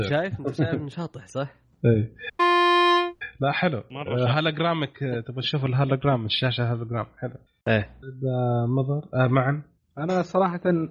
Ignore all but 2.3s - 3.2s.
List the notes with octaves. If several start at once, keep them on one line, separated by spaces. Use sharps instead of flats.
F4